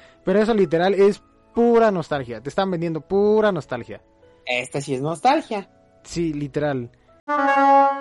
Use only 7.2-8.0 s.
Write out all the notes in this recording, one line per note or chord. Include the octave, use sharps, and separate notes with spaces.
D4
C#4
C#5
C#4